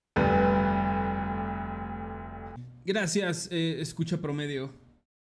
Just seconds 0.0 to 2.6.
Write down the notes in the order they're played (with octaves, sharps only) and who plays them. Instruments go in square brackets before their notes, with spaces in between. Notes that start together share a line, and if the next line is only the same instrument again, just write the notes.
[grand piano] F1 D2 G2 B4